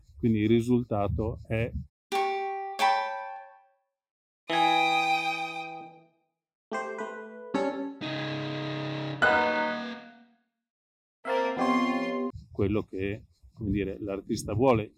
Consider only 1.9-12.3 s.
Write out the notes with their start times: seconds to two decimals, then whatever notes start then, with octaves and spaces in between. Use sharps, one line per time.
2.12 G4 C#6
2.79 C#5 G5 A5 B5
4.50 E3 G5 G#5 D#6
6.72 A3 G4 C5
6.98 A3 B4
7.54 G3 C#4 A4 C#5
8.02 C#3 D#4
9.22 F#3 A#3 D#4 B4 F#5 F#6
11.25 A#3 C4 A#4 E5 F5 A5
11.57 F2 B3 F4 G4 C#5 C6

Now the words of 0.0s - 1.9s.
quindi il risultato è